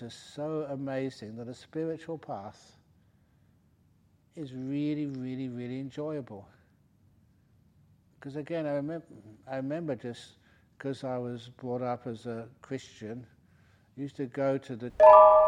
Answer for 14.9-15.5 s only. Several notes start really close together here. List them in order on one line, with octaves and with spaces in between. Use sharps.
D#5 A5 B5 G#5 D6